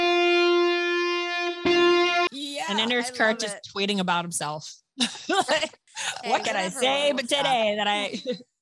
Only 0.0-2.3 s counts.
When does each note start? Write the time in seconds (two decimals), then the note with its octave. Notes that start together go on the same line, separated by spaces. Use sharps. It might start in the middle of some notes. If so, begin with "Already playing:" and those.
Already playing: F4
1.66 F4